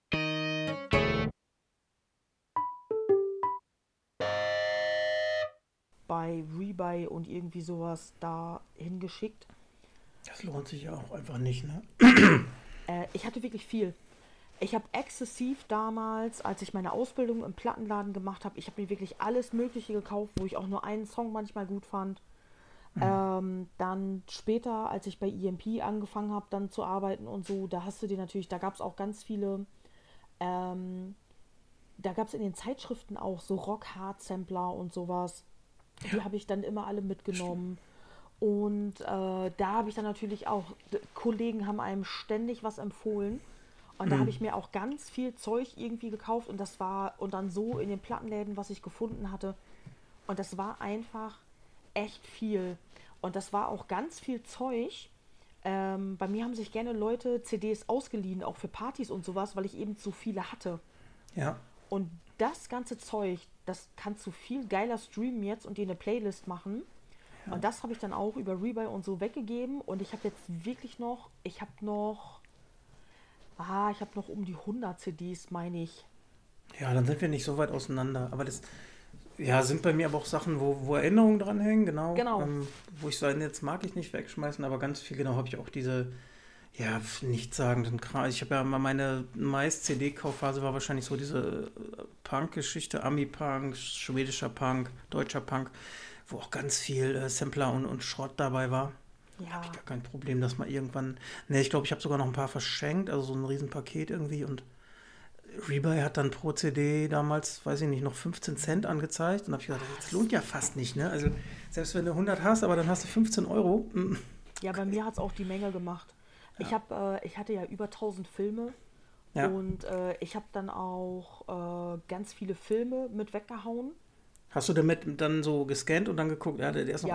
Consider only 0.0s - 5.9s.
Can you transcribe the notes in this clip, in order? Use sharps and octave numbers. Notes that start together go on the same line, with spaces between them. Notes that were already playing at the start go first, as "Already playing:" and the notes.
D#3 D#5
C#4
E1 D2 A3 E4 G#4 C#5
B5
A4
G4
B5
C5 D#5